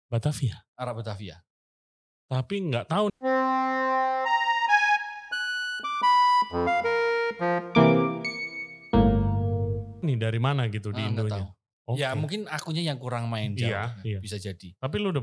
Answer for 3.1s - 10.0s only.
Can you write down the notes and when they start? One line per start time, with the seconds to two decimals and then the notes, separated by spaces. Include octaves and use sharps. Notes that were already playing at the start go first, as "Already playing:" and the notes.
3.23 C4
4.25 A#5
4.68 G#5
5.32 F#6
5.84 D6
6.03 B5
6.52 F2
6.67 F5
6.84 A#4
7.40 F3
7.75 C3 E3 A#3 D6
8.25 C#7
8.93 G1 A2 A#3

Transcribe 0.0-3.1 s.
Batavia. Arak Batavia. Tapi nggak tahu